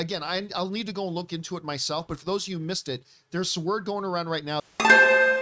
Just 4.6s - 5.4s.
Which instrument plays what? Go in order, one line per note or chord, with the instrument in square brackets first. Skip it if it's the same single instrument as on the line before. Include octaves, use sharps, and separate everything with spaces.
[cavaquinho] D#6
A5
C5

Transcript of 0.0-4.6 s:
Again, I, I'll need to go and look into it myself. But for those of you who missed it, there's some word going around right now